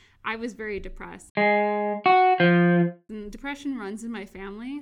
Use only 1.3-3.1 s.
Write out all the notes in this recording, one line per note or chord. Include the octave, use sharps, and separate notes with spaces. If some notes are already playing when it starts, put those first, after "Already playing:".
G#3
F#4
F3